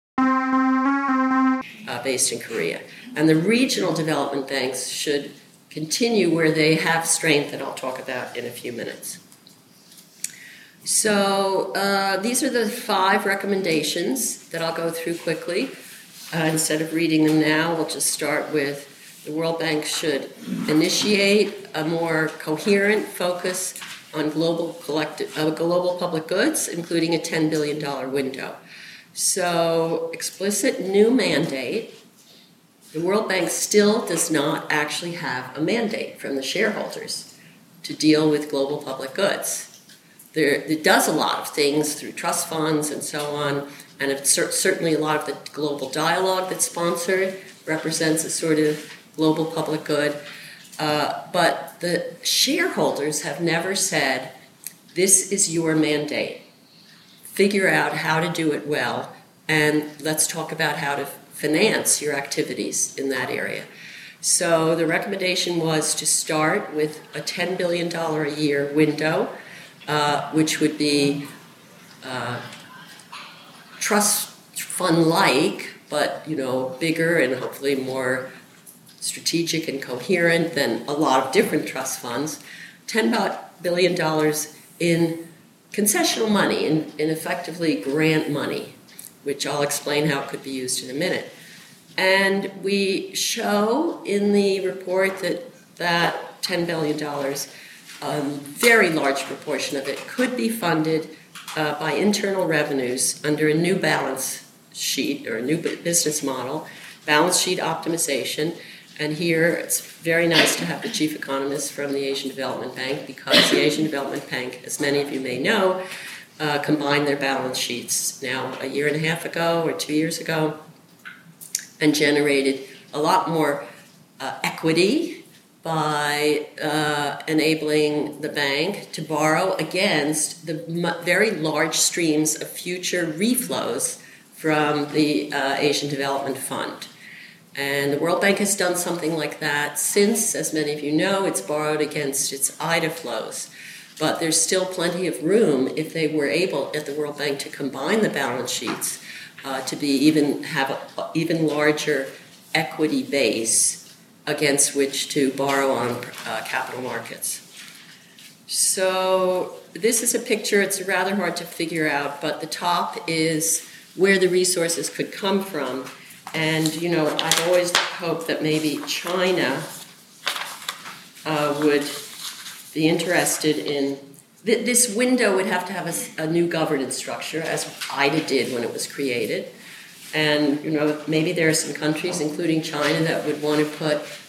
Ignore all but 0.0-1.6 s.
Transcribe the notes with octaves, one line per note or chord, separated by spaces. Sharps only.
C4
C4
C#4
C4
C4